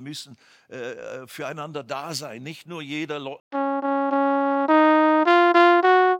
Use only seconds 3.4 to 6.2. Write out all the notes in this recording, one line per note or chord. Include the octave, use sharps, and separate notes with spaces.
C#4
C#4
C#4
D#4
F4
F4
F#4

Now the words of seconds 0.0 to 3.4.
müssen äh, äh füreinander da sein. Nicht nur jeder